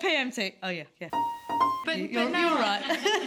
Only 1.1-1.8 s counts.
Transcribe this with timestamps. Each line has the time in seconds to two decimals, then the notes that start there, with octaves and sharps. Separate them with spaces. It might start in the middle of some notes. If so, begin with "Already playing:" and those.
1.13 A#5
1.49 A#5
1.60 C6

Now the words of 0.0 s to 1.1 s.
PMT? Oh yeah, yeah.